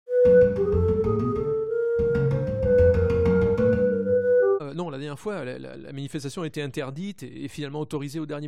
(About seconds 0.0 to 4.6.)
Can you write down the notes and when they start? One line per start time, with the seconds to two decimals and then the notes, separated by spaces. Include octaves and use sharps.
0.08 B4
0.25 F#2
0.41 G2
0.56 F2 G4
0.64 G#4
0.72 F2 A4
0.88 G2
0.97 A4
1.04 A2 G#4
1.19 B2 G#4
1.35 D3 A4
1.68 A#4
1.99 D3
2.15 C#3
2.31 D3 C5
2.47 G#2
2.62 G2 B4
2.78 F2
2.94 F2 A#4
3.04 E2
3.10 F2
3.25 F#2
3.41 G2
3.57 A2 B4
3.73 G2 B4
3.89 A#4
4.04 B4
4.20 B4
4.41 G4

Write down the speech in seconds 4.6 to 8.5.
Euh, non, la dernière fois, la, manifestation a été interdite et, finalement autorisée au dernier